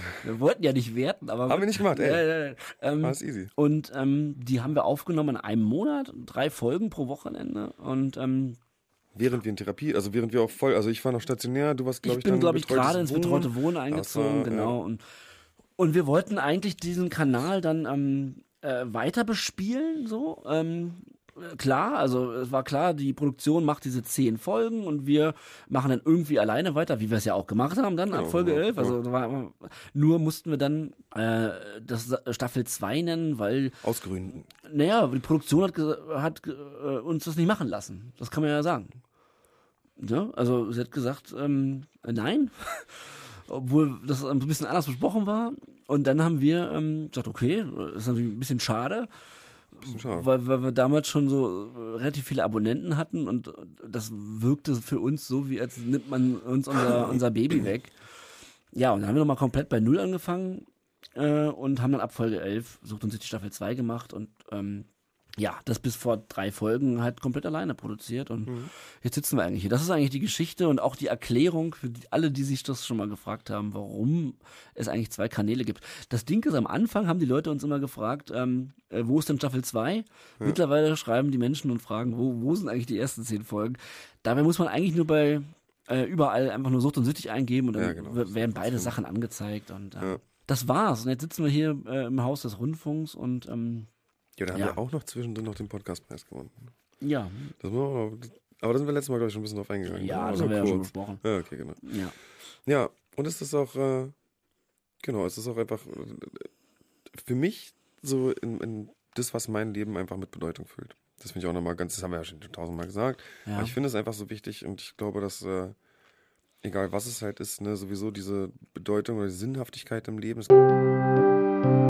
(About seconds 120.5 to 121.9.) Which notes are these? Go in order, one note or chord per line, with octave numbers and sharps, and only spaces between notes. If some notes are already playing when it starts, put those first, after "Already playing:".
Already playing: C3 G4
G3
D4
C3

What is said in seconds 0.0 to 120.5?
wir wollten ja nicht werten, aber haben wir nicht gemacht, ey. Äh, äh, ähm, War easy. Und ähm, die haben wir aufgenommen in einem Monat, drei Folgen pro Wochenende und ähm, Während wir in Therapie, also während wir auch voll, also ich war noch stationär, du warst glaube ich, ich bin glaube ich gerade ins betreute Wohnen eingezogen, war, genau. Ja. Und und wir wollten eigentlich diesen Kanal dann ähm, äh, weiter bespielen, so. Ähm, klar, also es war klar, die Produktion macht diese zehn Folgen und wir machen dann irgendwie alleine weiter, wie wir es ja auch gemacht haben dann ab Folge 11. Also war, nur mussten wir dann äh, das Staffel 2 nennen, weil Ausgründen. Naja, die Produktion hat, hat äh, uns das nicht machen lassen. Das kann man ja sagen. Ja, also sie hat gesagt, ähm, nein. Obwohl das ein bisschen anders besprochen war. Und dann haben wir ähm, gesagt, okay, das ist natürlich ein bisschen schade. Weil, weil wir damals schon so äh, relativ viele Abonnenten hatten und das wirkte für uns so, wie als nimmt man uns unser, unser Baby weg. Ja, und dann haben wir nochmal komplett bei Null angefangen äh, und haben dann ab Folge 11 Sucht uns die Staffel 2 gemacht und ähm, ja, das bis vor drei Folgen halt komplett alleine produziert und mhm. jetzt sitzen wir eigentlich hier. Das ist eigentlich die Geschichte und auch die Erklärung für die, alle, die sich das schon mal gefragt haben, warum es eigentlich zwei Kanäle gibt. Das Ding ist, am Anfang haben die Leute uns immer gefragt, ähm, äh, wo ist denn Staffel 2? Ja. Mittlerweile schreiben die Menschen und fragen, wo, wo sind eigentlich die ersten zehn Folgen? Dabei muss man eigentlich nur bei äh, überall einfach nur Sucht und Süchtig eingeben und dann ja, genau. werden beide Sachen angezeigt und äh, ja. das war's. Und jetzt sitzen wir hier äh, im Haus des Rundfunks und ähm, ja, da haben ja. wir auch noch zwischendrin noch den Podcastpreis gewonnen. Ja. Das wir, aber da sind wir letztes Mal, glaube ich, schon ein bisschen drauf eingegangen. Ja, das haben wir kurz. ja schon besprochen. Ja, okay, genau. Ja. Ja, und es ist auch, äh, genau, es ist auch einfach äh, für mich so in, in das, was mein Leben einfach mit Bedeutung füllt. Das finde ich auch nochmal ganz, das haben wir ja schon tausendmal gesagt. Ja. Aber ich finde es einfach so wichtig und ich glaube, dass, äh, egal was es halt ist, ne, sowieso diese Bedeutung oder die Sinnhaftigkeit im Leben, es